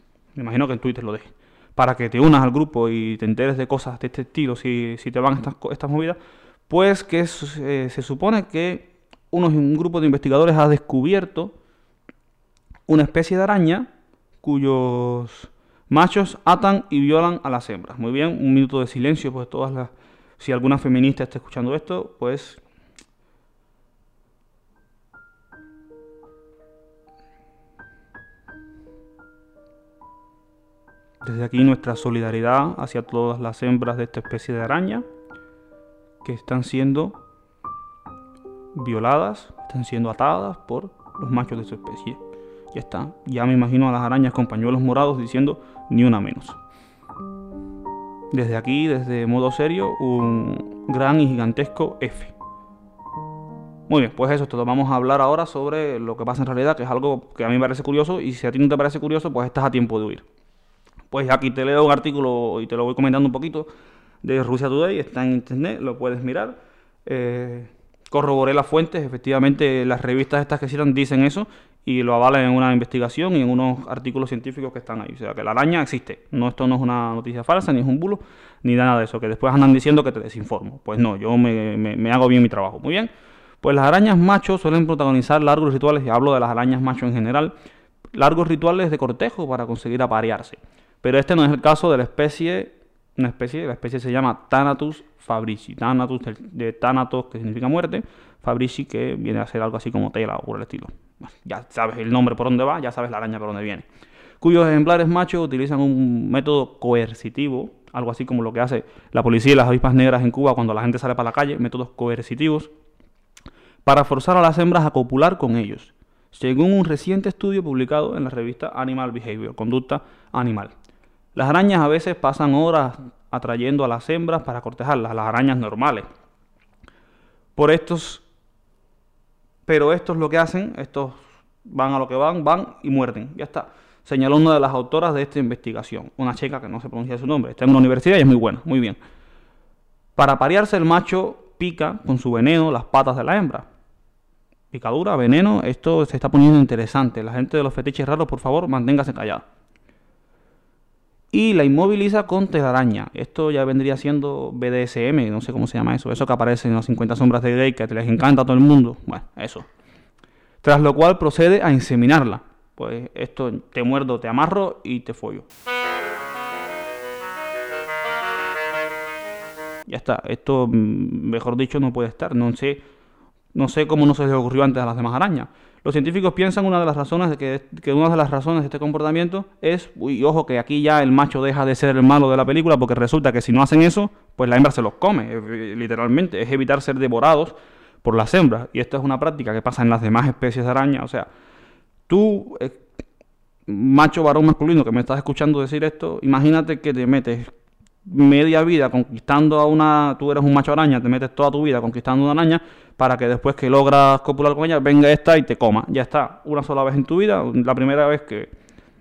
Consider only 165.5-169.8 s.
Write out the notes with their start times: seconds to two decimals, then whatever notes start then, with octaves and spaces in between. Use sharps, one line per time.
165.67 B3
165.83 F2
166.00 G#3
166.17 C#3
166.34 B3
166.51 F2
166.68 D#4
166.85 B2
167.02 B3
167.19 F#3
167.36 D#4
167.53 B2
167.70 D#3
167.88 D#3
168.04 A#3
168.21 F#3
168.38 D#3
168.54 D#3
168.73 D#3
168.89 D#3
169.06 D#4
169.23 G#3
169.40 D#3
169.57 D#3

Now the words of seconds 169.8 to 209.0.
Ya está. Esto, mm, mejor dicho, no puede estar. No sé, no sé cómo no se les ocurrió antes a las demás arañas. Los científicos piensan una de las razones de que, que, una de las razones de este comportamiento es, uy, ojo, que aquí ya el macho deja de ser el malo de la película porque resulta que si no hacen eso, pues la hembra se los come, eh, literalmente. Es evitar ser devorados por las hembras. Y esto es una práctica que pasa en las demás especies de araña. O sea, tú, eh, macho varón masculino que me estás escuchando decir esto, imagínate que te metes media vida conquistando a una, tú eres un macho araña, te metes toda tu vida conquistando una araña para que después que logras copular con ella, venga esta y te coma. Ya está, una sola vez en tu vida, la primera vez que